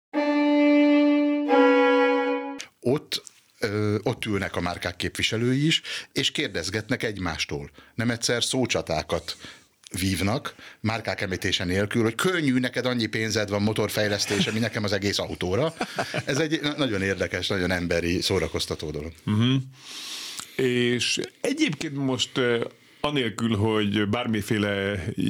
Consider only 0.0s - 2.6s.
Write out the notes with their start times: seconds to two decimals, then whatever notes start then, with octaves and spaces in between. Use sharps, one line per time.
0.15 D4
1.47 C#4 B4